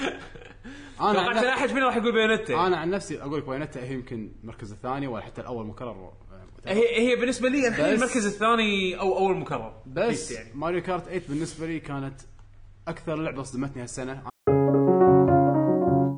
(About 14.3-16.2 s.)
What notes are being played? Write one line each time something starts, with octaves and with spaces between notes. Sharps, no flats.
C#3 G#4
C#4
G#4
F#3
F#4
C#3
C#3 F4
C#4
D#4
F#3
F4
C#3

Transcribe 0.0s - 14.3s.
أنا توقعت عن... أحد فينا راح يقول Bayonetta أنا عن نفسي أقول لك Bayonetta هي يمكن المركز الثاني ولا حتى الأول مكرر. هي هي بالنسبة لي الحين بس- المركز الثاني أو أول مكرر. بس يعني. Mario Kart 8 بالنسبة لي كانت أكثر لعبة صدمتني هالسنة.